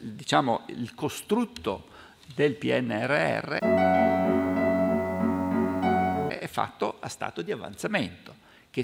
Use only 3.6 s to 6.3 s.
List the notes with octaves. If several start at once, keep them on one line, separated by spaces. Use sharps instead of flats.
F#2 F#3 E5
F#5
F#2 F#3 E5 G5
F#2 F#3
F#2 F#3 E5
F#2 F#3
F#2 F#3
F#2 F#3
F#2 F#3 F#5
D3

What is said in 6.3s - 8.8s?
è fatto a stato di avanzamento, che